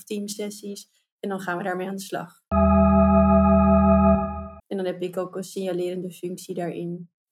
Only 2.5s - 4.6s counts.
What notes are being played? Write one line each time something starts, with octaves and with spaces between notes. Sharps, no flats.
D#2 G3 E5 G#5 D#6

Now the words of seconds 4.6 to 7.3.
En dan heb ik ook een signalerende functie daarin.